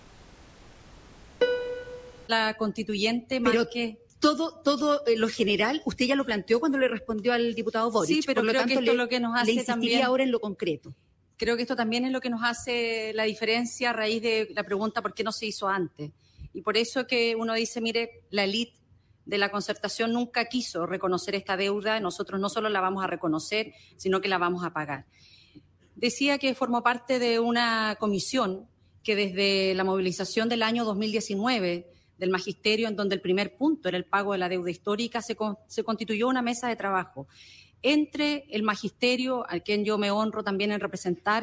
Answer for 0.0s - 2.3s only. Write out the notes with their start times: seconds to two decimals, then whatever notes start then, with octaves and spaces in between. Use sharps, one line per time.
1.41 B4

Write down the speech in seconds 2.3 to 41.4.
la constituyente más que todo, todo eh, lo general, usted ya lo planteó cuando le respondió al diputado Boric. Sí, pero creo que esto es lo que nos hace también. ahora en lo concreto. Creo que esto también es lo que nos hace la diferencia a raíz de la pregunta por qué no se hizo antes. Y por eso que uno dice, mire, la élite de la concertación nunca quiso reconocer esta deuda, nosotros no solo la vamos a reconocer, sino que la vamos a pagar. Decía que formó parte de una comisión que desde la movilización del año 2019 del magisterio, en donde el primer punto era el pago de la deuda histórica, se, constituyó una mesa de trabajo entre el magisterio, al quien yo me honro también en representar